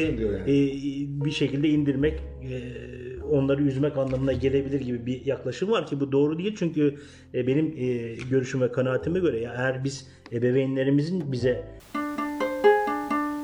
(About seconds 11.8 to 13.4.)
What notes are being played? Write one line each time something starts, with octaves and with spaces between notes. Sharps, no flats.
D4
D4
C5
G#4
D4
D4